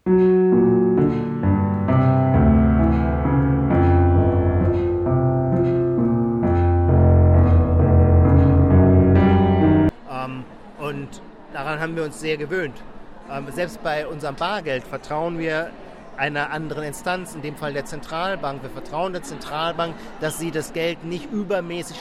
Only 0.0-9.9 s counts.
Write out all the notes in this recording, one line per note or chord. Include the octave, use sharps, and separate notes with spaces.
F#3
A#2
D3
G2
C3
D2
E3
C#3
F2
G1
F3
C3
F3
A#2
F2
F1
E2
F1
C#3
F#2
G3
D#3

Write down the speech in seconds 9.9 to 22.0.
Ähm, und daran haben wir uns sehr gewöhnt. Ähm, selbst bei unserem Bargeld vertrauen wir einer anderen Instanz, in dem Fall der Zentralbank. Wir vertrauen der Zentralbank, dass sie das Geld nicht übermäßig